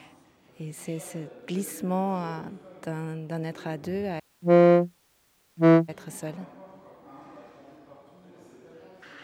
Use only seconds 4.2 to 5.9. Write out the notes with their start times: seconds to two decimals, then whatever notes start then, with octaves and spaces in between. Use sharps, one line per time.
4.45 F3
5.60 E3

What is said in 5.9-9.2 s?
être seul.